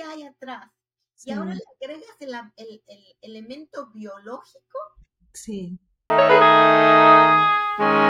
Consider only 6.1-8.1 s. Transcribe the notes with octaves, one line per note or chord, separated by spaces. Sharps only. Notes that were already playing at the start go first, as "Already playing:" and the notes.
Already playing: D#3 A3 D#4
A4 C#5
G#4 B4
G#4
D#3 G#3 C#4